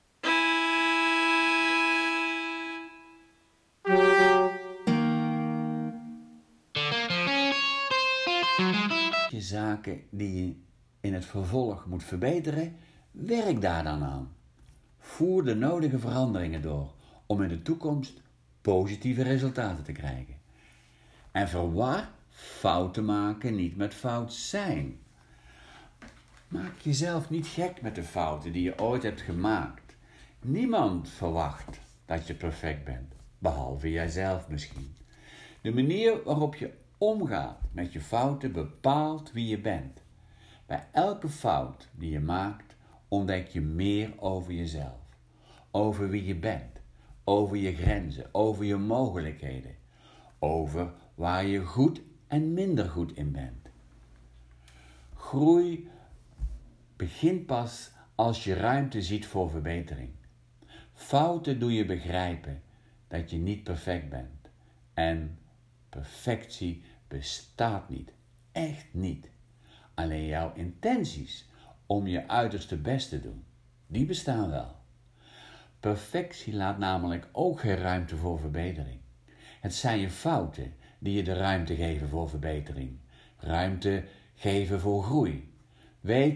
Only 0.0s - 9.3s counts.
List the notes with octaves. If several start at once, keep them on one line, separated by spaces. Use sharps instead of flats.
E4 G#5
F#3 G4
F#3
D#3 A#3
D3
A#3
F3
C#4
C#5
C5
F4
C5
F#3
G#3
E4
E5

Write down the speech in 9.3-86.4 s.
je zaken die je in het vervolg moet verbeteren? Werk daar dan aan. Voer de nodige veranderingen door om in de toekomst positieve resultaten te krijgen. En verwar fouten maken niet met fout zijn. Maak jezelf niet gek met de fouten die je ooit hebt gemaakt. Niemand verwacht dat je perfect bent, behalve jijzelf misschien. De manier waarop je omgaat met je fouten bepaalt wie je bent. Bij elke fout die je maakt, ontdek je meer over jezelf, over wie je bent, over je grenzen, over je mogelijkheden, over waar je goed en minder goed in bent. Groei begint pas als je ruimte ziet voor verbetering. Fouten doe je begrijpen dat je niet perfect bent. En perfectie bestaat niet. Echt niet. Alleen jouw intenties om je uiterste best te doen, die bestaan wel. Perfectie laat namelijk ook geen ruimte voor verbetering. Het zijn je fouten die je de ruimte geven voor verbetering. Ruimte geven voor groei. Weet